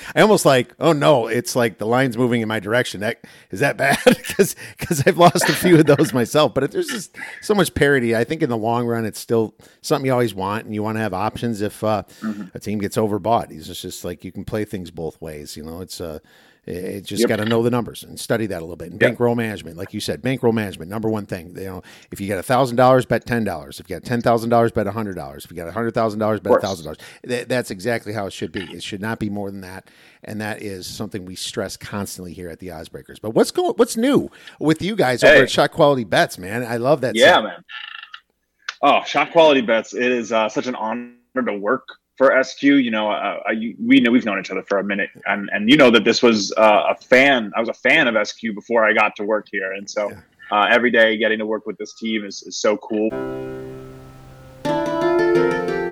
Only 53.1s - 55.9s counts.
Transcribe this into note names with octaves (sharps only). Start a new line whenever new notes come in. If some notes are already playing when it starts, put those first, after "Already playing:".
Already playing: C3 G3 C4 E4
D4 E4
E4
F4
A4
F3 C4 A#4
A4
G4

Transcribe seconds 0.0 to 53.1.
I almost like, oh no, it's like the line's moving in my direction. That is that bad because because I've lost a few of those myself. But if there's just so much parity, I think in the long run, it's still something you always want, and you want to have options if uh, mm-hmm. a team gets overbought. It's just like you can play things both ways. You know, it's uh it just yep. got to know the numbers and study that a little bit. And yep. bankroll management, like you said, bankroll management, number one thing. You know, if you got a thousand dollars, bet ten dollars. If you got ten thousand dollars, bet a hundred dollars. If you got a hundred thousand dollars, bet a thousand dollars. That's exactly how it should be. It should not be more than that, and that is something we stress constantly here at the Oddsbreakers. But what's going? What's new with you guys hey. over at Shot Quality Bets, man? I love that. Yeah, man. Oh, Shot Quality Bets! It is uh, such an honor to work for SQ. You know, uh, I, we know we've known each other for a minute, and and you know that this was uh, a fan. I was a fan of SQ before I got to work here, and so. Uh, every day getting to work with this team is, is so cool.